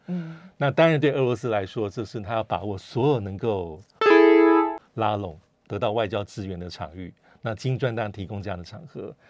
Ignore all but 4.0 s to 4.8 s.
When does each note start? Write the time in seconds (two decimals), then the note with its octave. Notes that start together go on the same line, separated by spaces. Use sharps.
4.01 A4
4.06 G#4
4.10 E4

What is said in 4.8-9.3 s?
拉拢、得到外交资源的场域。那金砖当然提供这样的场合，